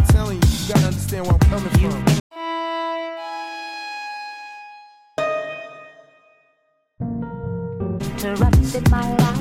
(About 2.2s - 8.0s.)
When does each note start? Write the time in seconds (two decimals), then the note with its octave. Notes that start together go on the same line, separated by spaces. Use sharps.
2.34 E4
3.21 G#5
5.18 D#5
7.00 A1 C3 F#3 A#3
7.22 A#4
7.43 G#2 C3 F3
7.80 G2 F3 F#3 A3 G4